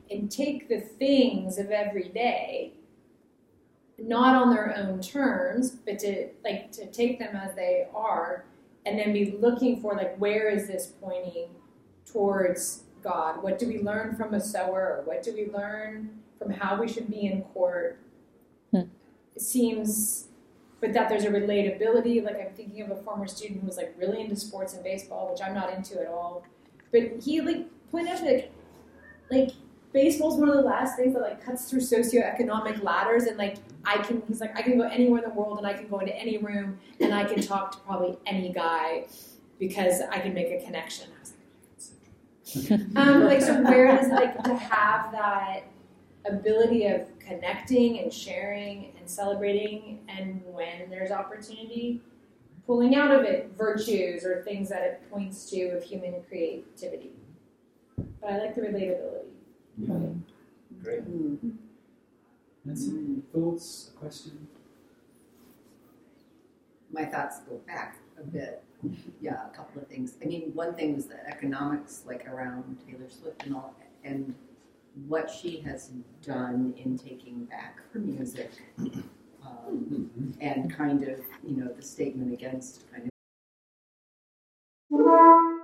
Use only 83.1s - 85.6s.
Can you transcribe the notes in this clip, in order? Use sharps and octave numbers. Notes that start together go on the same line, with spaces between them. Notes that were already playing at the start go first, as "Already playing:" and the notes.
D4
A#4
E4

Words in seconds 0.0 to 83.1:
and take the things of every day, not on their own terms, but to like to take them as they are, and then be looking for like where is this pointing towards God? What do we learn from a sower? What do we learn from how we should be in court? Hmm. It seems, but that there's a relatability. Like I'm thinking of a former student who was like really into sports and baseball, which I'm not into at all. But he like pointed out like, like baseball's one of the last things that like cuts through socioeconomic ladders, and like I can. He's like I can go anywhere in the world, and I can go into any room, and I can talk to probably any guy because I can make a connection. I was like, um, like so where does like to have that ability of connecting and sharing and celebrating and when there's opportunity pulling out of it virtues or things that it points to of human creativity but i like the relatability Yeah. Great. Mm. Nancy, thoughts, a question? my thoughts go back a bit. Yeah, a couple of things. I mean, one thing was the economics, like around Taylor Swift and all, and what she has done in taking back her music, um, and kind of, you know, the statement against kind